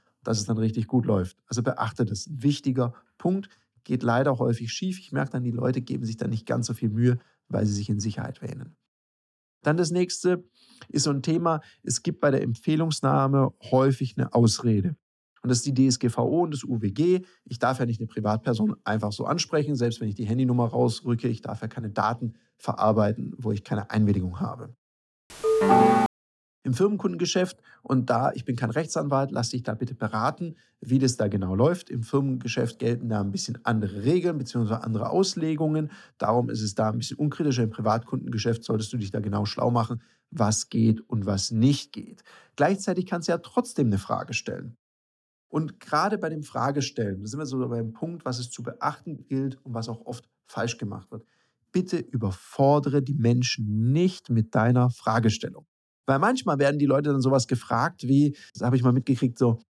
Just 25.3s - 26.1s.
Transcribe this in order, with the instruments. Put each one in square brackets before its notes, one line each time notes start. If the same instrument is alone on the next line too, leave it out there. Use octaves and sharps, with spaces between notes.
[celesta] A4
[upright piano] G2
[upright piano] B2 [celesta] G5
[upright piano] A2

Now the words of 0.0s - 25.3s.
dass es dann richtig gut läuft. Also beachte das, ein wichtiger Punkt, geht leider häufig schief. Ich merke dann, die Leute geben sich dann nicht ganz so viel Mühe, weil sie sich in Sicherheit wähnen. Dann das nächste ist so ein Thema, es gibt bei der Empfehlungsnahme häufig eine Ausrede. Und das ist die DSGVO und das UWG. Ich darf ja nicht eine Privatperson einfach so ansprechen, selbst wenn ich die Handynummer rausrücke. Ich darf ja keine Daten verarbeiten, wo ich keine Einwilligung habe